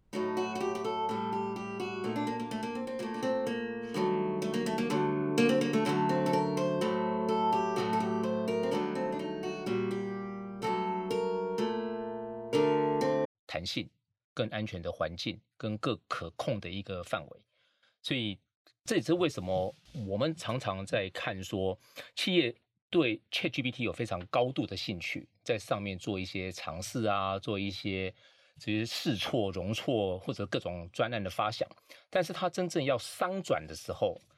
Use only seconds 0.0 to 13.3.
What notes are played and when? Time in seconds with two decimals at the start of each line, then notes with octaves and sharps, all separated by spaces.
0.13 A2 F#3 A3 D#4
0.37 F#4
0.55 F#4
0.60 G4
0.75 G4
0.84 A4
1.09 A2 G3 A4
1.32 G4
1.56 G4
1.80 F#4
2.04 A#2 A3 D#4
2.16 D4
2.27 A#3
2.40 A#3
2.51 A3
2.63 A#3
2.75 C4
2.87 C4
2.99 A#2 A3 A#3
3.14 D4
3.23 C4
3.47 A#3
3.94 G2 D#3 F#3 A3
4.42 A3
4.54 A#3
4.66 A3
4.78 A#3
4.90 G2 D3 F#3 A3
5.38 A#3
5.49 C4
5.61 A#3
5.73 A3
5.85 F#2 D3 F#3 A3 A#3
6.09 C4
6.26 A4
6.33 A#4
6.57 C5
6.81 A2 F#3 A3
7.29 A4
7.53 G4
7.76 A2 F#3 A3 F#4
7.93 A4
8.00 G4
8.23 C5
8.48 A#4
8.63 C4
8.71 G2 D#3 F#3 A3 D4
8.95 C4
9.12 D4
9.19 D#4
9.43 F#4
9.66 A#2 G3 F#4
9.91 G4
10.62 G2 F#3 A3 A4
11.11 A#4
11.58 A#2 A3
12.53 D2 D3 A3 A#4
13.01 C4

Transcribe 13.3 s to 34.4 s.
弹性、更安全的环境跟更可控的一个范围。所以这也是为什么我们常常在看说企业 对 ChatGPT 有非常高度的兴趣，在上面做一些尝试啊，做一些。这些试错、容错或者各种专案的发想，但是他真正要商转的时候，